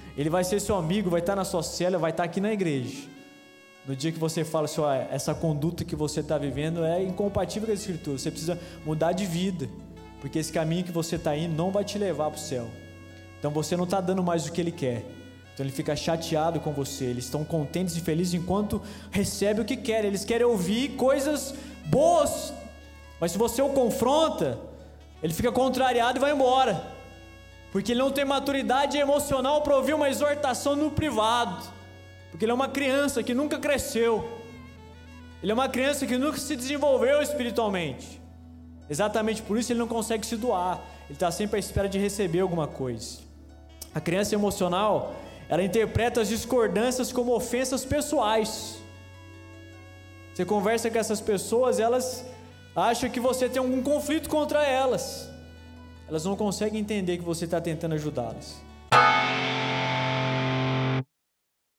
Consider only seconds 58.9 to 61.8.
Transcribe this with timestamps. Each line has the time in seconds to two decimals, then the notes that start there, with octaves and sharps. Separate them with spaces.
58.92 C3 A3 B3 G#4 A4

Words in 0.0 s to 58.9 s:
Ele vai ser seu amigo, vai estar na sua cela, vai estar aqui na igreja. No dia que você fala, Senhor, essa conduta que você está vivendo é incompatível com a Escritura. Você precisa mudar de vida. Porque esse caminho que você está indo não vai te levar para o céu. Então você não está dando mais o que ele quer. Então ele fica chateado com você. Eles estão contentes e felizes enquanto recebe o que querem. Eles querem ouvir coisas boas. Mas se você o confronta, ele fica contrariado e vai embora. Porque ele não tem maturidade emocional para ouvir uma exortação no privado. Porque ele é uma criança que nunca cresceu. Ele é uma criança que nunca se desenvolveu espiritualmente. Exatamente por isso ele não consegue se doar. Ele está sempre à espera de receber alguma coisa. A criança emocional, ela interpreta as discordâncias como ofensas pessoais. Você conversa com essas pessoas, elas acham que você tem algum conflito contra elas. Elas não conseguem entender que você está tentando ajudá-las.